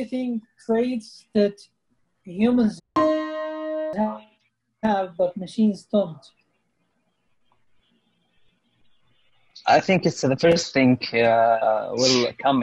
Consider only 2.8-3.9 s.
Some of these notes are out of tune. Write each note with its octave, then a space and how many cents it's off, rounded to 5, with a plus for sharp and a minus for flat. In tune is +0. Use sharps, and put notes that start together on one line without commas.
D#4 +0 C6 +15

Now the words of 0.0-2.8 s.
think traits that humans